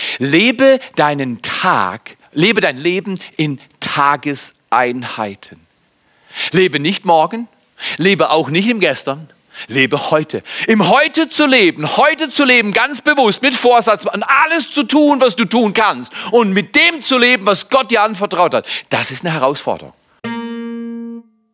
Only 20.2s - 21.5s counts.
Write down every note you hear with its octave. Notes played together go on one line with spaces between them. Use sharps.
A#3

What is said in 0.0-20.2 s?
Lebe deinen Tag, lebe dein Leben in Tageseinheiten. Lebe nicht morgen, lebe auch nicht im Gestern, lebe heute. Im Heute zu leben, heute zu leben, ganz bewusst, mit Vorsatz, an alles zu tun, was du tun kannst und mit dem zu leben, was Gott dir anvertraut hat, das ist eine Herausforderung.